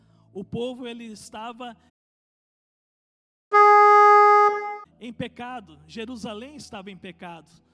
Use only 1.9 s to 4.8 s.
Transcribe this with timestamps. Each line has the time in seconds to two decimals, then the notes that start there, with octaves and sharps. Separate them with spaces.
3.53 G#4